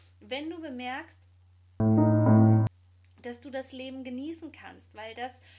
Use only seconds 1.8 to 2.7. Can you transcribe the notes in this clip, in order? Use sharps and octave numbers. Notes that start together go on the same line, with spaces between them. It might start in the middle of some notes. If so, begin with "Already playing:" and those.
Already playing: A2 A3
D#4
A2